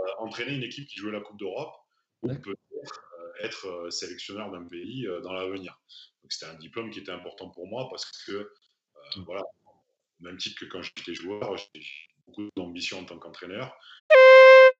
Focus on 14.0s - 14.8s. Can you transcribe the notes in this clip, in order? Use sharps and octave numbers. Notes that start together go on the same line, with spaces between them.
D#5
C5